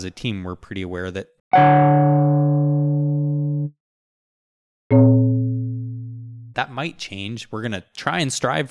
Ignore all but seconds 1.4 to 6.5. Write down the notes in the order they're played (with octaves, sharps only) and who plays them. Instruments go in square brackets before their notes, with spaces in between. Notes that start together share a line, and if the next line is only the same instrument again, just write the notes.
[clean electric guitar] D3 C#5 F#5
[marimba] A#2 C4 C#5